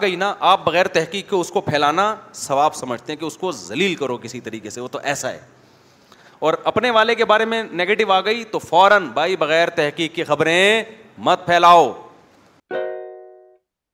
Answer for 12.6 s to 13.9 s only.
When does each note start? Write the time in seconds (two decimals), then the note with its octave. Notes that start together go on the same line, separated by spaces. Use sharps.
12.71 F#4 A#4 C5 D#5